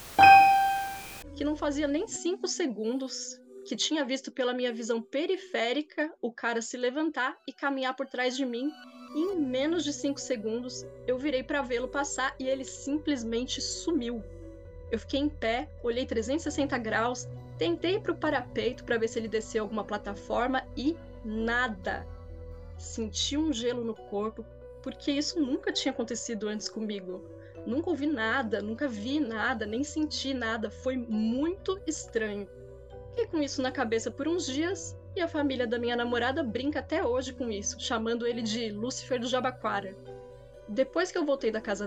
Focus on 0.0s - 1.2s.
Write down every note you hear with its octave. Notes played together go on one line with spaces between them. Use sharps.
G5 G6 D#7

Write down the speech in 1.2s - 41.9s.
que não fazia nem cinco segundos que tinha visto pela minha visão periférica o cara se levantar e caminhar por trás de mim. Em menos de 5 segundos, eu virei para vê-lo passar e ele simplesmente sumiu. Eu fiquei em pé, olhei 360 graus, tentei pro parapeito para ver se ele desceu alguma plataforma e nada. Senti um gelo no corpo, porque isso nunca tinha acontecido antes comigo. Nunca ouvi nada, nunca vi nada, nem senti nada. Foi muito estranho. Fiquei com isso na cabeça por uns dias e a família da minha namorada brinca até hoje com isso, chamando ele de Lúcifer do Jabaquara. Depois que eu voltei da casa